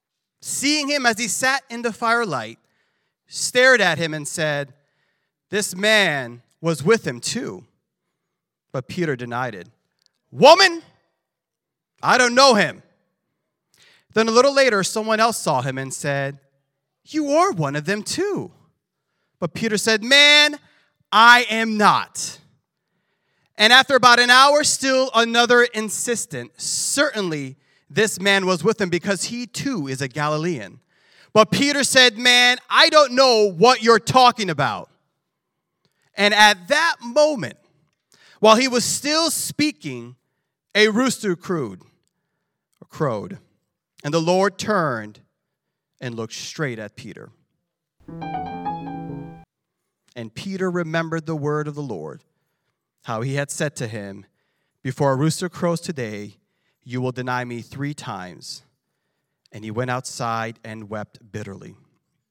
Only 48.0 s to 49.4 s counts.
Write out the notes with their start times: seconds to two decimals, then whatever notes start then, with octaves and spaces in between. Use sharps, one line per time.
48.08 E3
48.21 D3 G5
48.34 F2 F#5
48.46 G5
48.51 F2
48.65 E3 G#5
48.80 C#3
48.86 G5
48.94 E3
49.08 C#2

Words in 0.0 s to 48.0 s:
seeing him as he sat in the firelight, stared at him and said, This man was with him too. But Peter denied it. Woman, I don't know him. Then a little later, someone else saw him and said, You are one of them too. But Peter said, Man, I am not. And after about an hour, still another insistent, Certainly this man was with him because he too is a Galilean. But Peter said, Man, I don't know what you're talking about. And at that moment, while he was still speaking, a rooster crowed, or crowed, and the Lord turned and looked straight at Peter.